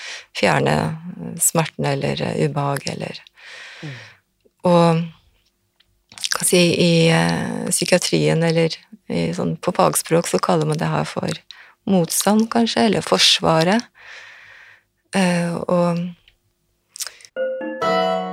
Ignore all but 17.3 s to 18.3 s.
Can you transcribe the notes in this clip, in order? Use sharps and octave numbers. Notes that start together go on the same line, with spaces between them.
C5
D#4
F#3 F#4 A#4 E5 B5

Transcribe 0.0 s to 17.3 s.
Fjerne smerten eller ubehaget ubehag eller mm. Og kan si, i uh, psykiatrien eller i, sånn, på fagspråk så kaller man det her for motstand, kanskje, eller Forsvaret. Uh, og,